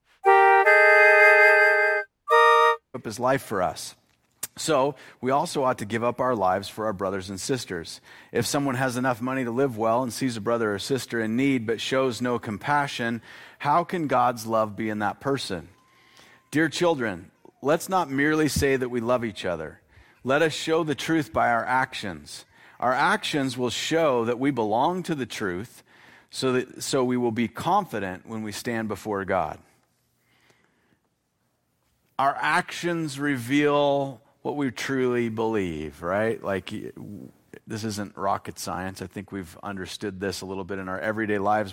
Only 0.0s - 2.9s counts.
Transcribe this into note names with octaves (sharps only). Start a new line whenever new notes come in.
G4 A#4 G5
G#4 A4 D#5 G6
A#4 D#5 D6 D#6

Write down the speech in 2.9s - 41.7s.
up his life for us. So, we also ought to give up our lives for our brothers and sisters. If someone has enough money to live well and sees a brother or sister in need but shows no compassion, how can God's love be in that person? Dear children, let's not merely say that we love each other. Let us show the truth by our actions. Our actions will show that we belong to the truth so, that, so we will be confident when we stand before God. Our actions reveal what we truly believe, right? Like this isn't rocket science. I think we've understood this a little bit in our everyday lives